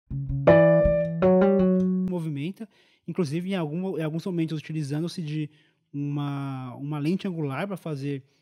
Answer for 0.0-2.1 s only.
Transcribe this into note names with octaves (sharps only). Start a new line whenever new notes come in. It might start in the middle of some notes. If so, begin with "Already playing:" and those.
C#3
C#3
E3 D5
E3
F#3 C#5
G3
F#3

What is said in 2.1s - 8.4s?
movimenta, inclusive em, algum, em alguns momentos utilizando-se de uma, uma lente angular para fazer